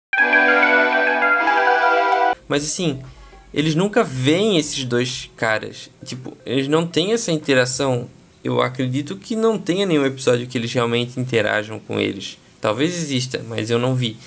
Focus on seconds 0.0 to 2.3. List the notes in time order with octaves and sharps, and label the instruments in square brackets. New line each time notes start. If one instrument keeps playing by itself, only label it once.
[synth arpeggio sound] G5
[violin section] B3 D4 F#4 B4 E5 [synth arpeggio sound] G#5
[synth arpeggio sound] G5
F5
F#5
G5
G#5
F5
[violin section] E4 G4 B4
[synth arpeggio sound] G#5
G5
F#5
F5
F5
F#5